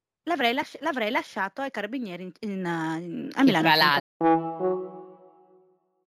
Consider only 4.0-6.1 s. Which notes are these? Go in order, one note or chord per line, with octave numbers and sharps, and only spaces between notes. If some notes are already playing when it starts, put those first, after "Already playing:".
E3
F#3